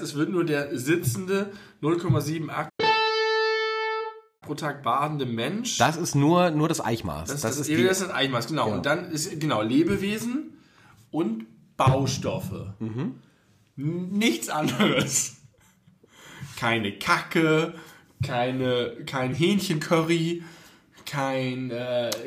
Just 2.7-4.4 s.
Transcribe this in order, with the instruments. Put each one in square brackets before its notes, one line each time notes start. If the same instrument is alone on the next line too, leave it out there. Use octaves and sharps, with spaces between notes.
[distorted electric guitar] A4 A5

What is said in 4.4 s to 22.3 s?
pro Tag badende Mensch. das ist nur, nur das Eichmaß. das, Das, das, ist die, das ist Eichmaß, genau. Und dann ist genau Lebewesen und Baustoffe. Mhm. Nichts anderes. Keine Kacke, keine, kein Hähnchencurry, kein äh, Wald.